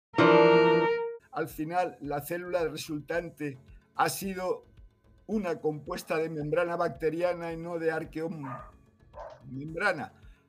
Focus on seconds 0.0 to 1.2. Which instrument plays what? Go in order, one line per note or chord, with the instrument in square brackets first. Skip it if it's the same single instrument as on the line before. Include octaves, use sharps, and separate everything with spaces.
[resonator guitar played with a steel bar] E3 F3 D4 [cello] A#4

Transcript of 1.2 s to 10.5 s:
al final la célula resultante ha sido una compuesta de membrana bacteriana y no de arqueomembrana?